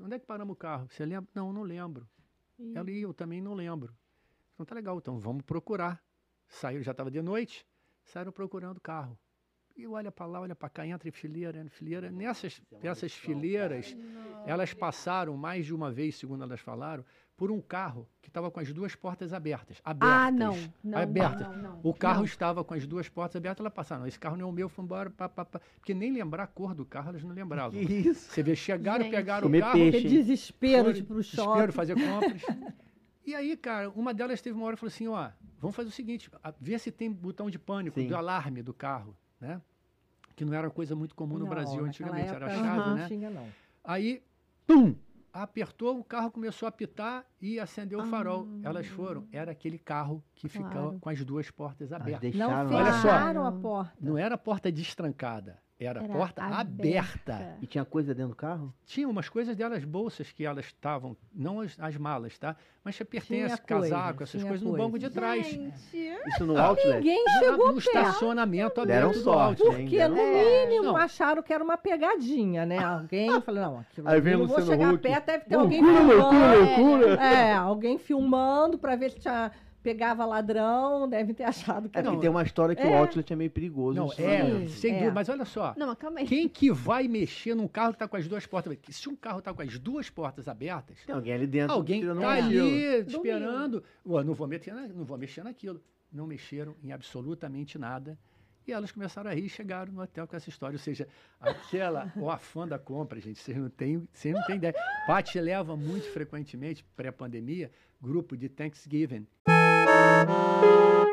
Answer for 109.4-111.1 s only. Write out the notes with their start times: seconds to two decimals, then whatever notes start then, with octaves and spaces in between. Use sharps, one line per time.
109.47 E3 A4 G#5
109.86 D#4 A4 C#5
110.25 F3 G3
110.62 G#4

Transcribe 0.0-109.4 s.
Onde é que paramos o carro? Você lembra? Não, não lembro. Ela e eu também não lembro. Então tá legal, então vamos procurar. Saíram, já estava de noite, saíram procurando o carro. E olha para lá, olha para cá, entra em fileira, entra em fileira. Nessas, nessas fileiras, elas passaram mais de uma vez, segundo elas falaram, por um carro que estava com as duas portas abertas. abertas Ah, não. Não, abertas. não, não, não. O carro Não. estava com as duas portas abertas, ela passaram. Não, esse carro não é o meu, foi embora. Pá, pá, pá. Porque nem lembrar a cor do carro, elas não lembravam. Que isso? Você vê, chegaram, Gente. pegaram o carro, peixe. Que desespero de ir pro desespero, shopping. fazer compras. e aí, cara, uma delas teve uma hora e falou assim, ó, vamos fazer o seguinte, vê se tem botão de pânico, Sim. do alarme do carro, né? Que não era coisa muito comum no Não, Brasil naquela antigamente, era época chave, Não né? tinha, não. Aí, pum! Apertou, o carro começou a apitar e acendeu o farol. Ah. Elas foram. Era aquele carro que ficava Claro. com as duas portas abertas. Não deixaram Olha só. fecharam a porta. Não era porta destrancada, era, Era porta aberta. aberta. E tinha coisa dentro do carro? Tinha umas coisas delas, bolsas que elas estavam, não as, as malas, tá? Mas pertence, Tinha casaco, coisa, essas coisas no coisa. banco de trás. Gente, Isso no outlet? Ninguém chegou no perto. estacionamento Deram aberto do sorte, outlet. hein? Porque, no Deram- mínimo, Não. acharam que era uma pegadinha, né? Alguém falou, não, aquilo Aí vem não vou chegar Huck. perto, deve ter Loucura, alguém loucura, filmando. loucura. É, alguém filmando pra ver se tinha, pegava ladrão, deve ter achado que É era... porque tem uma história que o É. outlet é meio perigoso. Não, é, mesmo. sem é. dúvida. Mas olha só, não, mas calma aí. quem que vai mexer num carro que está com as duas portas abertas? Se um carro está com as duas portas abertas, Tem alguém ali dentro. alguém está um ali esperando. Ué, não vou, meter na- não vou mexer naquilo. Não mexeram em absolutamente nada. E elas começaram a rir e chegaram no hotel com essa história. Ou seja, aquela, o afã da compra, gente, vocês não têm, vocês não têm ideia. Paty leva muito frequentemente, pré-pandemia, grupo de Thanksgiving